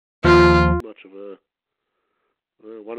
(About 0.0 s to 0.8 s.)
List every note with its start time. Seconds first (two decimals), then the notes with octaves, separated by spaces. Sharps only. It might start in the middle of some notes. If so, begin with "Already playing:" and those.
0.25 D#2 F3 F4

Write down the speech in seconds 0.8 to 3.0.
much of a. Uh, won